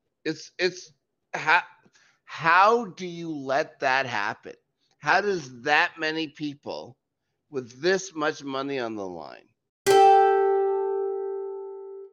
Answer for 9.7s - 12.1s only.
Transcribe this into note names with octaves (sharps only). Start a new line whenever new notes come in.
G4 A4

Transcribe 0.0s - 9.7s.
It's it's how how do you let that happen? How does that many people with this much money on the line